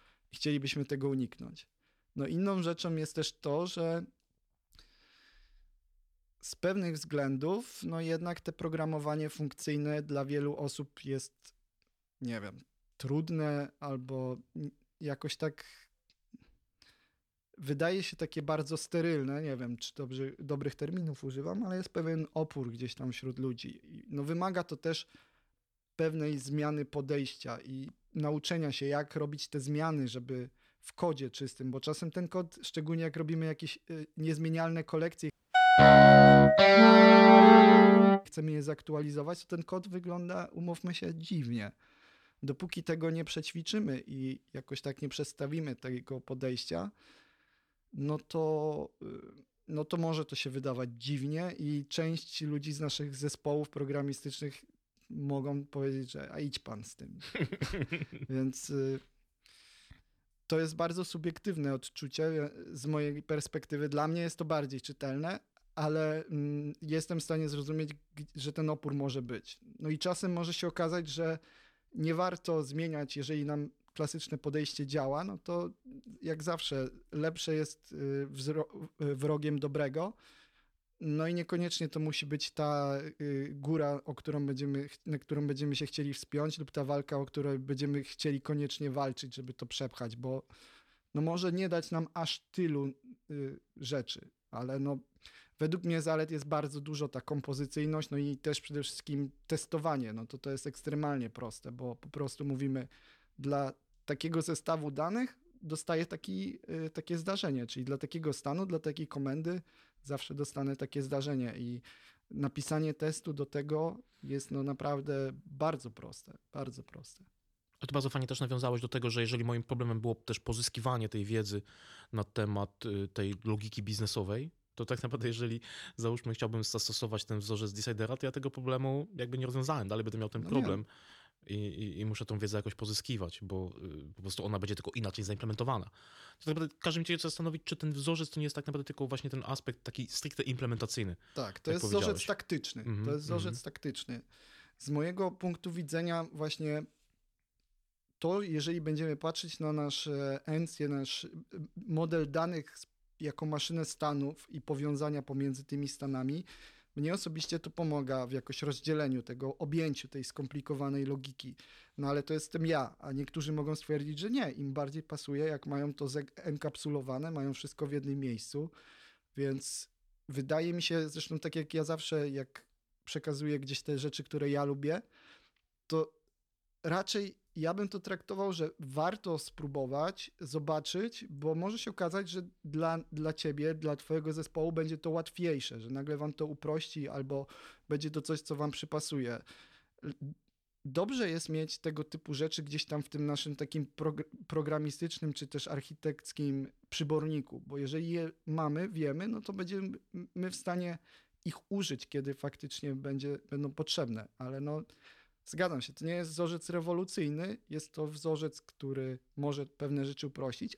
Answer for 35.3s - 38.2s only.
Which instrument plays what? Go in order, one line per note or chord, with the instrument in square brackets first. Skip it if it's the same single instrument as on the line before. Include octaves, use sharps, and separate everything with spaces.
[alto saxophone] F#5
[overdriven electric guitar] C#2 [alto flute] D#5
[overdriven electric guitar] G3 [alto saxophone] D5
[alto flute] A3
[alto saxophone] G#4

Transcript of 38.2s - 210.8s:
chcemy je zaktualizować, to ten kod wygląda, umówmy się, dziwnie. Dopóki tego nie przećwiczymy i jakoś tak nie przestawimy tego podejścia, no to, y, no to może to się wydawać dziwnie i część ludzi z naszych zespołów programistycznych mogą powiedzieć, że a idź pan z tym. Więc y, to jest bardzo subiektywne odczucie z mojej perspektywy. Dla mnie jest to bardziej czytelne, ale mm, jestem w stanie zrozumieć, że ten opór może być. No i czasem może się okazać, że nie warto zmieniać, jeżeli nam klasyczne podejście działa, no to jak zawsze lepsze jest y, wrogiem dobrego. No i niekoniecznie to musi być ta y, góra, o którą będziemy, na którą będziemy się chcieli wspiąć, lub ta walka, o której będziemy chcieli koniecznie walczyć, żeby to przepchać, bo no może nie dać nam aż tylu y, rzeczy, ale no według mnie zalet jest bardzo dużo ta kompozycyjność, no i też przede wszystkim testowanie, no to to jest ekstremalnie proste, bo po prostu mówimy dla takiego zestawu danych dostaję taki, y, takie zdarzenie, czyli dla takiego stanu, dla takiej komendy zawsze dostanę takie zdarzenie i napisanie testu do tego jest no naprawdę bardzo proste, bardzo proste. A to bardzo fajnie też nawiązałeś do tego, że jeżeli moim problemem było też pozyskiwanie tej wiedzy na temat y, tej logiki biznesowej, to tak naprawdę jeżeli załóżmy chciałbym zastosować ten wzorzec Decidera, to ja tego problemu jakby nie rozwiązałem, dalej będę miał ten no problem. I, i, i, muszę tą wiedzę jakoś pozyskiwać, bo y, po prostu ona będzie tylko inaczej zaimplementowana. To tak naprawdę każe mi się zastanowić, czy ten wzorzec to nie jest tak naprawdę tylko właśnie ten aspekt taki stricte implementacyjny. Tak, to jest wzorzec taktyczny. Mm -hmm, to jest wzorzec mm -hmm. taktyczny. Z mojego punktu widzenia właśnie to, jeżeli będziemy patrzeć na nasz ENCIE, nasz model danych jako maszynę stanów i powiązania pomiędzy tymi stanami, mnie osobiście to pomaga w jakoś rozdzieleniu tego, objęciu tej skomplikowanej logiki. No ale to jestem ja, a niektórzy mogą stwierdzić, że nie. Im bardziej pasuje, jak mają to enkapsulowane, mają wszystko w jednym miejscu. Więc wydaje mi się, zresztą tak jak ja zawsze, jak przekazuję gdzieś te rzeczy, które ja lubię, to raczej ja bym to traktował, że warto spróbować, zobaczyć, bo może się okazać, że dla, dla ciebie, dla twojego zespołu będzie to łatwiejsze, że nagle wam to uprości albo będzie to coś, co wam przypasuje. Dobrze jest mieć tego typu rzeczy gdzieś tam w tym naszym takim prog programistycznym czy też architekckim przyborniku, bo jeżeli je mamy, wiemy, no to będziemy w stanie ich użyć, kiedy faktycznie będzie, będą potrzebne, ale no Zgadzam się, to nie jest wzorzec rewolucyjny, jest to wzorzec, który może pewne rzeczy uprościć,